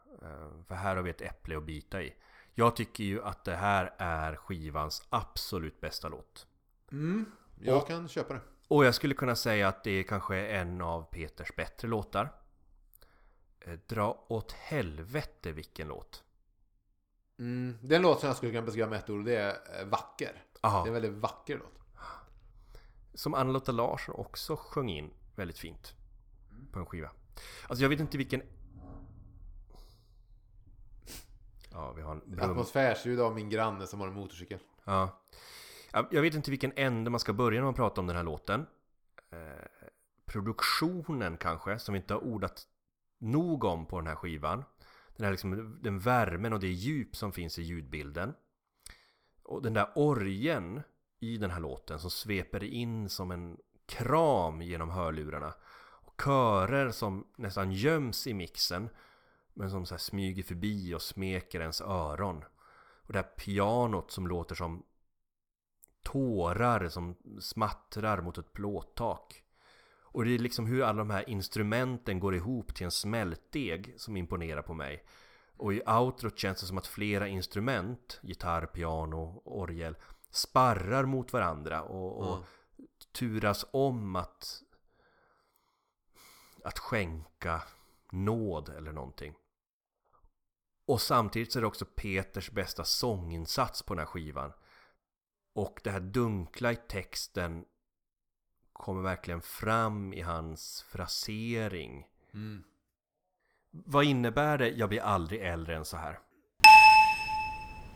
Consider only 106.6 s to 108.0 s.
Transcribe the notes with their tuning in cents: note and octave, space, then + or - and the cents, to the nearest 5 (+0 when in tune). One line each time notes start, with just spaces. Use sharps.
A5 -25